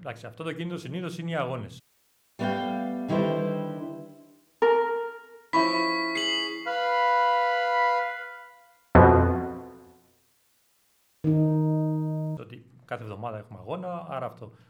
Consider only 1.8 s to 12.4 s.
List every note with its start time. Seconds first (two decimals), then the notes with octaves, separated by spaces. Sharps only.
2.39 G3 A3 B3 C#5 F5 G5
3.08 D3 D#3 G3 E4 B4 C5
4.62 A#4
5.53 F3 C#4 E4 E5 B5 C#6 B6
6.15 G#4 C7 F#7
6.66 B4 F5 B5
8.95 F2 B2
11.24 D#3 D#4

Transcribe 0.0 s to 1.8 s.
Εντάξει, αυτό το κίνητρο συνήθως είναι οι αγώνες.